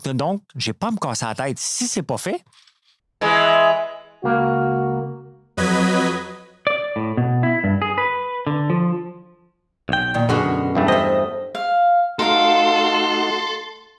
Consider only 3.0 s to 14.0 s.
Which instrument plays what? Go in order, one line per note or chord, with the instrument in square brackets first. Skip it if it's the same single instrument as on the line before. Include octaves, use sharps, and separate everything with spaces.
[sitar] E3 G#3
[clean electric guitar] C#2 A#3 [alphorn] F#4
[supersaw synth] F2 F#3 B4 D#5 G#6 B6
[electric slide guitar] D5
A2
B2
E4
G2
G#4
B4
D3
F3
[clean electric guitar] B1 G5
[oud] A#2 D#3
[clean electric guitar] F#2 B2 [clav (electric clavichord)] D3 [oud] C#4 F#4 G#4
[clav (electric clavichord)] E2 G2 A3
[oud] C5 E5 [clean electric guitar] D#5
[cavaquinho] F5
[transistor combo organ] A3 D#4 F#4 [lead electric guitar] A4 [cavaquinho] A#4 F5 [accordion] C6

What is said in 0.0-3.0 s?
Donc, j'ai pas à me casser la tête. Si c'est pas fait,